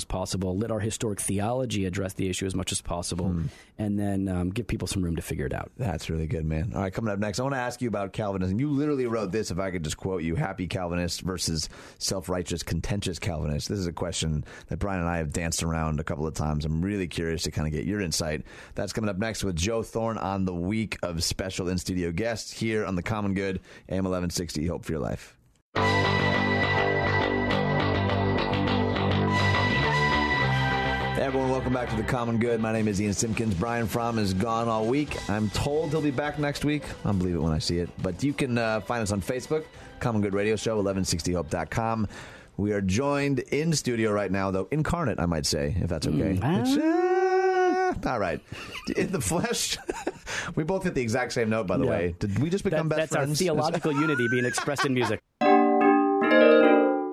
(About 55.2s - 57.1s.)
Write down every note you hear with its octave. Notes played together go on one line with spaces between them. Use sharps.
A#3 D4 G4 D5 F#5
D4 G4
A#3 D#4 A4
C5 D#5
A#4 D5
C5
D4 F#4 A4